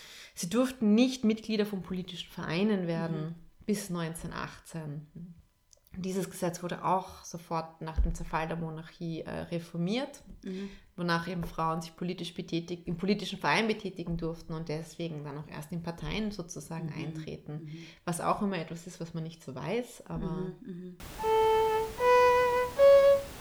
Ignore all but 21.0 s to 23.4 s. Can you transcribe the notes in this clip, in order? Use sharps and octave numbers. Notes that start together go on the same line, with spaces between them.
A4
B4
C#5